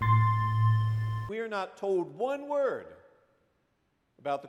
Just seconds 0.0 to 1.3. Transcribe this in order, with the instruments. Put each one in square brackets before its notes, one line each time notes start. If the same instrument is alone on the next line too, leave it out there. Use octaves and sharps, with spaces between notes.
[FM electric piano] A2 C6 A6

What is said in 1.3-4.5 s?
we are not told one word about the